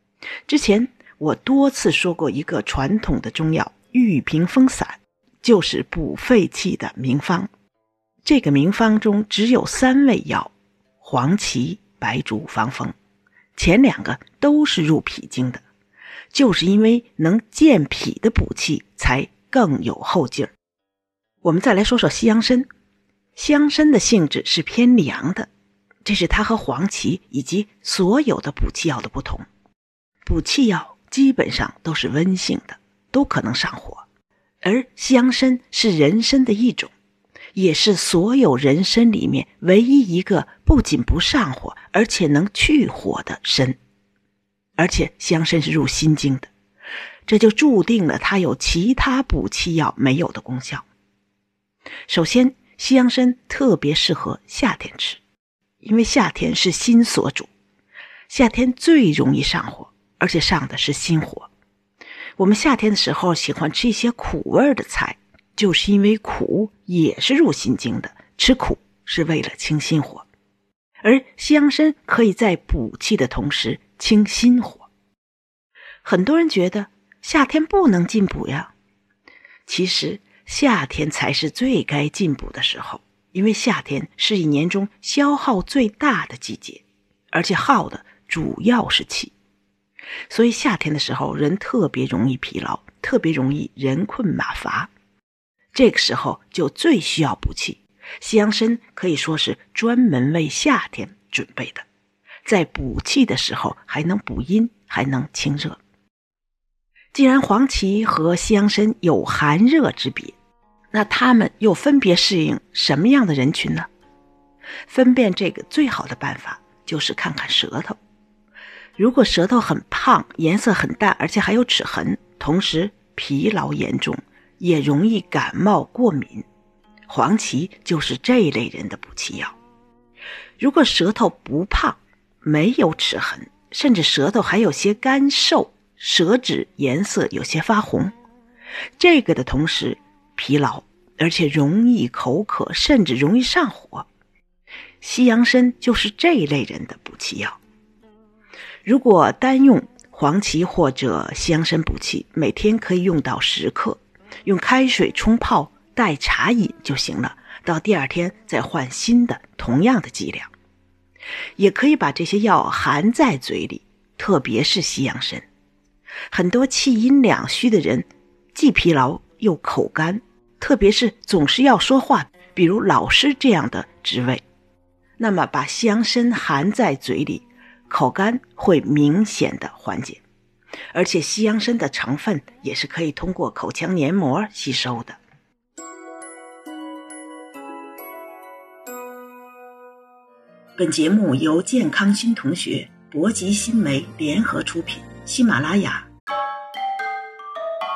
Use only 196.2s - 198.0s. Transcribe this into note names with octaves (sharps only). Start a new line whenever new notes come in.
D5 G#5 C#6 E6 G#6
G5 B6 G7
A4 G5 D#6 G6 C7
D6
D#5 E5 D#6
F#5 A5 C#6 D#6 F6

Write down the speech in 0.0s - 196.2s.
之前我多次说过，一个传统的中药“玉屏风散”，就是补肺气的名方。这个名方中只有三味药：黄芪、白术、防风。前两个都是入脾经的，就是因为能健脾的补气，才更有后劲儿。我们再来说说西洋参，西洋参的性质是偏凉的，这是它和黄芪以及所有的补气药的不同。补气药基本上都是温性的，都可能上火，而西洋参是人参的一种。也是所有人参里面唯一一个不仅不上火，而且能去火的参。而且香参是入心经的，这就注定了它有其他补气药没有的功效。首先，西洋参特别适合夏天吃，因为夏天是心所主，夏天最容易上火，而且上的是心火。我们夏天的时候喜欢吃一些苦味的菜。就是因为苦也是入心经的，吃苦是为了清心火，而西洋参可以在补气的同时清心火。很多人觉得夏天不能进补呀，其实夏天才是最该进补的时候，因为夏天是一年中消耗最大的季节，而且耗的主要是气，所以夏天的时候人特别容易疲劳，特别容易人困马乏。这个时候就最需要补气，西洋参可以说是专门为夏天准备的，在补气的时候还能补阴，还能清热。既然黄芪和西洋参有寒热之别，那它们又分别适应什么样的人群呢？分辨这个最好的办法就是看看舌头，如果舌头很胖，颜色很淡，而且还有齿痕，同时疲劳严重。也容易感冒过敏，黄芪就是这一类人的补气药。如果舌头不胖，没有齿痕，甚至舌头还有些干瘦，舌质颜色有些发红，这个的同时疲劳，而且容易口渴，甚至容易上火，西洋参就是这一类人的补气药。如果单用黄芪或者西洋参补气，每天可以用到十克。用开水冲泡代茶饮就行了，到第二天再换新的同样的剂量。也可以把这些药含在嘴里，特别是西洋参。很多气阴两虚的人，既疲劳又口干，特别是总是要说话，比如老师这样的职位，那么把西洋参含在嘴里，口干会明显的缓解。而且西洋参的成分也是可以通过口腔黏膜吸收的。本节目由健康新同学、博吉新媒联合出品，喜马拉雅